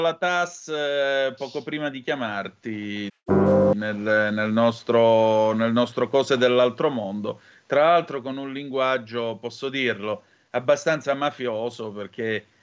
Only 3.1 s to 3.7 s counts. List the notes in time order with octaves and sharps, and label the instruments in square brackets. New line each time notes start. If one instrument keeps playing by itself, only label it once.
[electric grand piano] G1 G2 D#3 G3 [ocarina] F#4
[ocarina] C5